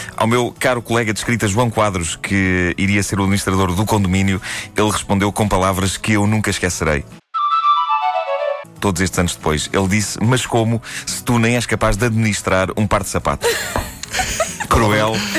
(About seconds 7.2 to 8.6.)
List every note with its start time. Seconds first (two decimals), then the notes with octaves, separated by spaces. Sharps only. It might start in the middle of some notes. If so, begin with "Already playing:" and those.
7.34 E6
7.38 D6
7.51 E6
7.63 D6
7.76 B5
7.89 A5
8.01 F#5
8.14 E5
8.27 C#5
8.39 D5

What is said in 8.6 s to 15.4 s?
Todos estes anos depois, ele disse: Mas como se tu nem és capaz de administrar um par de sapatos? Cruel,